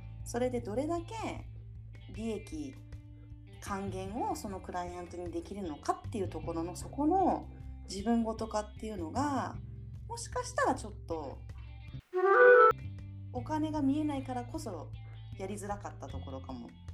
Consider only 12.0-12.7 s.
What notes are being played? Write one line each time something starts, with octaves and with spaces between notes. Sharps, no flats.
F#4
G4
B4
A4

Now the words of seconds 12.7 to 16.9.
お金が見えないからこそやりづらかったところかも